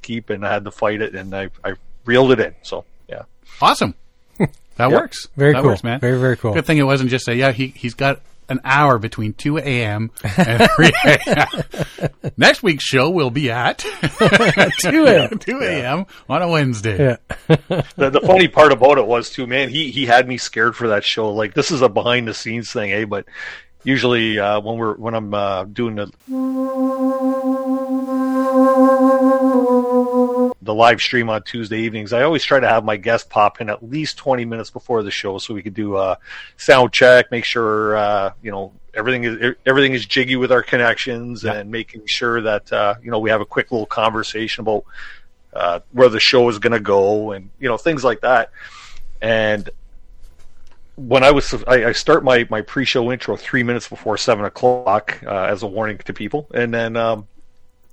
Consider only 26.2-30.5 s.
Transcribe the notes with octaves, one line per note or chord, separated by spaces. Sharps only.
C4
C4
B3